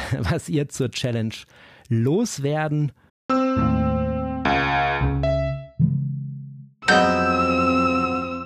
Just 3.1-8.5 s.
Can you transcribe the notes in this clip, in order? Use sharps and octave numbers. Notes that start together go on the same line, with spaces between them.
C4 E6
D#2 A2
C#2
C#2 C#3
E5
C#3 E3 G#3
F2 F#3 G#3 B3 C4 E6 G6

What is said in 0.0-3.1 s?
was ihr zur Challenge loswerden